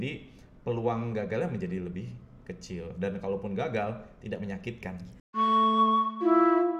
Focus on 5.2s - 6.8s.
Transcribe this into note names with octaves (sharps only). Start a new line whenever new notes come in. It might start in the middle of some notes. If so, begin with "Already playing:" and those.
A3 C#6
E4 F4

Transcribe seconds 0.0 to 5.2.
jadi peluang gagalnya menjadi lebih kecil dan kalaupun gagal tidak menyakitkan